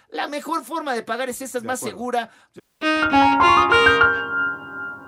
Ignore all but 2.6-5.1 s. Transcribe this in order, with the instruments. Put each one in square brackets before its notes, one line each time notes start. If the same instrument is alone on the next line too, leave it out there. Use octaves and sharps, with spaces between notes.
[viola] D#4
[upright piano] F6
[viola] C#4 [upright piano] G#5
[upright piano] A#5
[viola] F4 [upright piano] C6
[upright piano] C#6
D#6
[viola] A#4 [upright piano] F6
[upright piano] G6
F6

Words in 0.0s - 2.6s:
La mejor forma de pagar es esa, es De más acuerdo. segura, Sí.